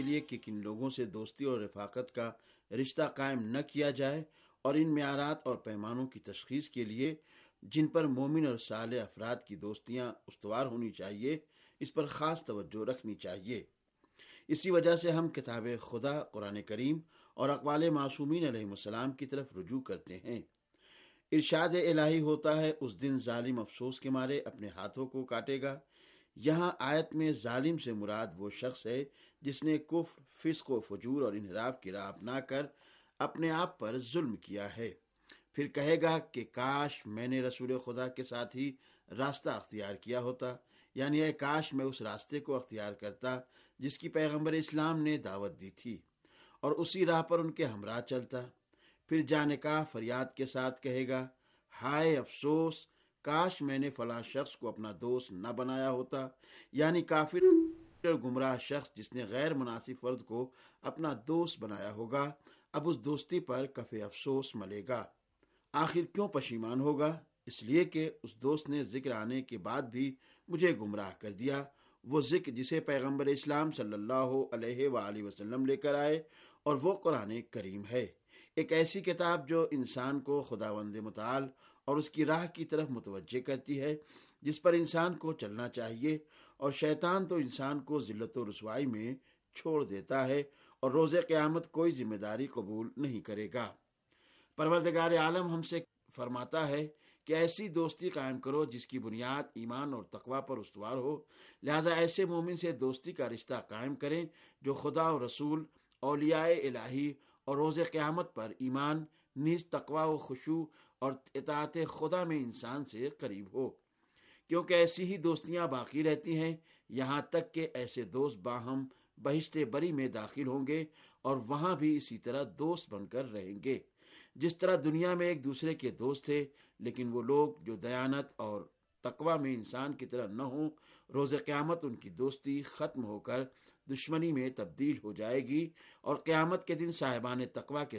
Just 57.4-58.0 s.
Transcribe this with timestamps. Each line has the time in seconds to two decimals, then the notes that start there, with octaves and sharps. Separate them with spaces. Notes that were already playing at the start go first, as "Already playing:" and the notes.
57.41 F#4
57.51 E4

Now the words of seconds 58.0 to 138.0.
اور گمراہ شخص جس نے غیر مناسب فرد کو اپنا دوست بنایا ہوگا، اب اس دوستی پر کف افسوس ملے گا۔ آخر کیوں پشیمان ہوگا؟ اس لیے کہ اس دوست نے ذکر آنے کے بعد بھی مجھے گمراہ کر دیا۔ وہ ذکر جسے پیغمبر اسلام صلی اللہ علیہ وآلہ وسلم لے کر آئے اور وہ قرآن کریم ہے۔ ایک ایسی کتاب جو انسان کو خدا وند مطال اور اس کی راہ کی طرف متوجہ کرتی ہے، جس پر انسان کو چلنا چاہیے اور شیطان تو انسان کو ذلت و رسوائی میں چھوڑ دیتا ہے اور روز قیامت کوئی ذمہ داری قبول نہیں کرے گا۔ پروردگار عالم ہم سے فرماتا ہے کہ ایسی دوستی قائم کرو جس کی بنیاد ایمان اور تقوا پر استوار ہو۔ لہذا ایسے مومن سے دوستی کا رشتہ قائم کریں جو خدا و رسول، اولیاء الہی اور روز قیامت پر ایمان نیز تقوا و خوشو اور اطاعت خدا میں انسان سے قریب ہو۔ کیونکہ ایسی ہی دوستیاں باقی رہتی ہیں، یہاں تک کہ ایسے دوست باہم بہشت بری میں داخل ہوں گے اور وہاں بھی اسی طرح دوست بن کر رہیں گے۔ جس طرح دنیا میں ایک دوسرے کے دوست تھے، لیکن وہ لوگ جو دیانت اور تقوا میں انسان کی طرح نہ ہوں، روز قیامت ان کی دوستی ختم ہو کر دشمنی میں تبدیل ہو جائے گی اور قیامت کے دن صاحبان تقوا کے